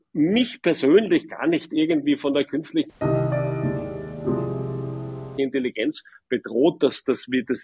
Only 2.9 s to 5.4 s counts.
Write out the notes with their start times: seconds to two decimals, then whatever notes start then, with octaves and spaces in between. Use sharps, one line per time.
3.01 C2 C3 D#3 D#5
3.32 D5
3.63 D#2 D#3 G#3
4.24 C2 C3 F3 G#3